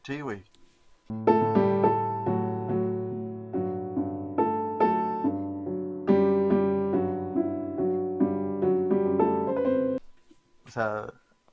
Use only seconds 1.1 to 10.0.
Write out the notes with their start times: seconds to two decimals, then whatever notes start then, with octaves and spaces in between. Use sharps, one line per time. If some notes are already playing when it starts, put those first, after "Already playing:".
Already playing: A2
1.27 A3 A4
1.41 A2
1.55 G3 G4
1.83 A2 A3 A4
2.26 A2 F#3 F#4
2.68 A2 F#3 F#4
3.11 A2
3.53 G2 F#3 F#4
3.96 G2
4.38 G2 A3 A4
4.80 F#3 A3 A4
5.24 G2
5.66 F#3
6.07 F#2 G3 G4
6.50 F#2 G3 G4
6.93 G2 F#3 F#4
7.35 G2 E4
7.78 G2 F#3 F#4
8.20 G2 G3 G4
8.62 F#2 F#3 F#4
8.90 G3 G4
9.05 F#2
9.19 A3 A4
9.47 F#2 C5
9.56 B4
9.65 C4 C5